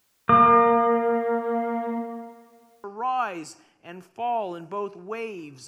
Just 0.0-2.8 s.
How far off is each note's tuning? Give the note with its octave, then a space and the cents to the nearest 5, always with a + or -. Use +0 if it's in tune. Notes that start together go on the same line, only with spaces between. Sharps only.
A#3 +0 D6 +35